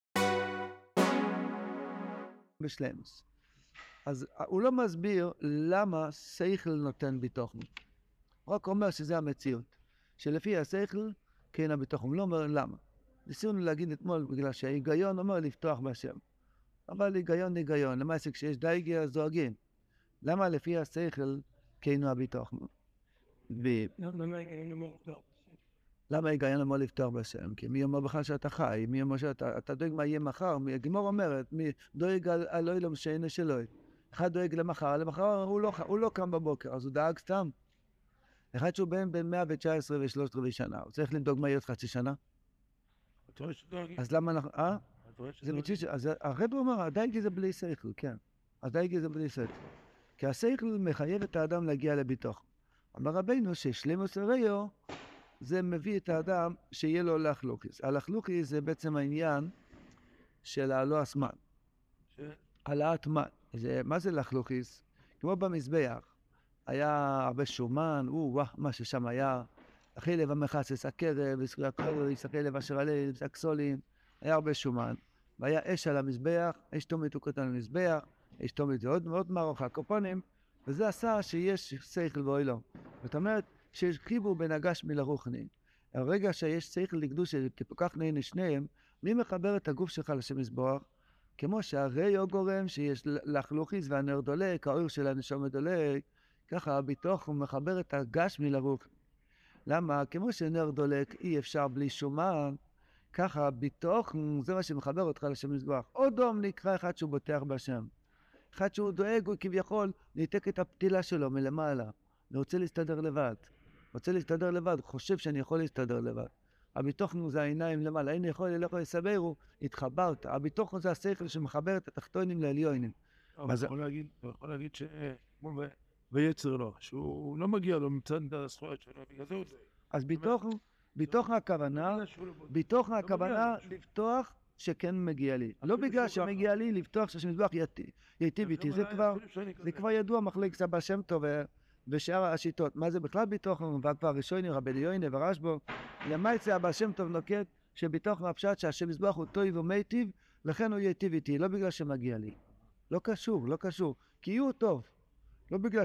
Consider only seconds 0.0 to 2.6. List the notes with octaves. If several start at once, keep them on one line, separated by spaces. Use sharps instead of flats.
G2 F#4 B4 F#5
F#3 G#3 B3 C#4